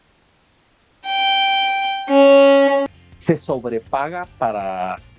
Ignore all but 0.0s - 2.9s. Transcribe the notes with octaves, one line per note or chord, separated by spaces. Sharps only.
G5
C#4